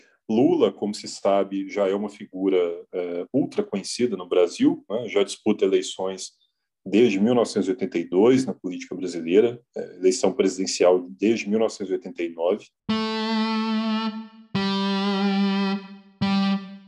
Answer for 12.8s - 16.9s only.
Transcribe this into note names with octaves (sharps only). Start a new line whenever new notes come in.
A3
G3
G3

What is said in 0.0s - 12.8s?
Lula, como se sabe, já é uma figura é, ultra conhecida no Brasil, né? já disputa eleições desde 1982 na política brasileira, é, eleição presidencial desde 1989.